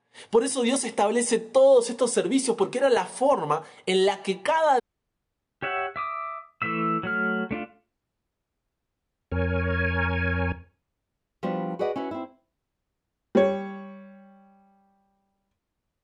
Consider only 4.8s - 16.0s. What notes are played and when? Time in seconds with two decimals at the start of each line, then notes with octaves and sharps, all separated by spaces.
5.62 G4 C#5 E5 F#5
5.96 E5 D6 D#6
6.62 E3 A3 E5 E6
7.03 F#3 A3 F6
7.51 A3 D4 F4
9.32 F2 A#4 C#5 G#5
11.43 F3 G3 B3 D4 F#4
11.79 F#4 G#4 B4 D5 D#5 F#5
11.96 C#4 E4 F#4 B4
12.11 C4 E4
13.35 G3 C#5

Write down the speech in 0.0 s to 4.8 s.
Por eso Dios establece todos estos servicios porque era la forma en la que cada